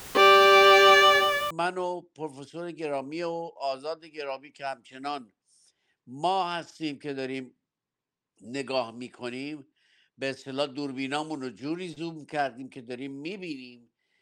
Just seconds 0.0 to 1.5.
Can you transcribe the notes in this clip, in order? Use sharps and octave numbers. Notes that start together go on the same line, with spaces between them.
G4 D5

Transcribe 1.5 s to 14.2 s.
من و پروفسور گرامی و آزاد گرامی که همچنان ما هستیم که داریم نگاه می‌کنیم به اصطلاح دوربینامون رو جوری زوم کردیم که داریم می‌بینیم